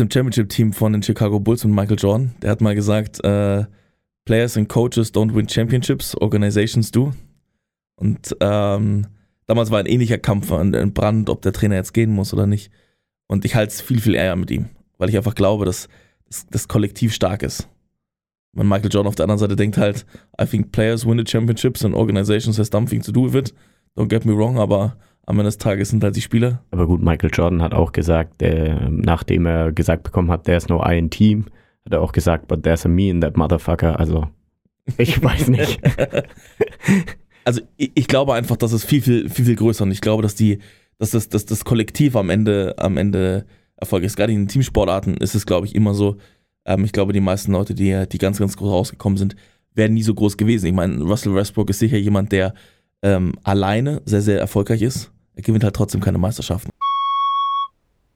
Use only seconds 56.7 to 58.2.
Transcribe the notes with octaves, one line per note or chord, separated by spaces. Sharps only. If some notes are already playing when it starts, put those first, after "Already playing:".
C#6